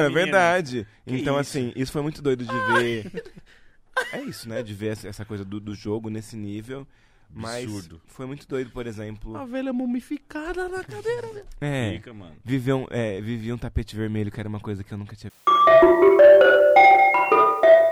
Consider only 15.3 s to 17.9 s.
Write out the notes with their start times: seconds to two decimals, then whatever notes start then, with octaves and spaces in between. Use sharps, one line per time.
15.47 D6
15.67 E5
15.82 F4
16.02 G4
16.19 D5
16.41 C5
16.76 G5
16.91 G5
17.14 B5
17.32 A4
17.63 E5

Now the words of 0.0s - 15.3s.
Não, é menina. verdade. Que então, isso? assim, isso foi muito doido de ver. É isso, né? De ver essa- coisa do, do jogo nesse nível. Mas Absurdo. foi muito doido, por exemplo. A velha mumificada na cadeira. né? É, Fica, mano. viver um, é, viver um tapete vermelho, que era uma coisa que eu nunca tinha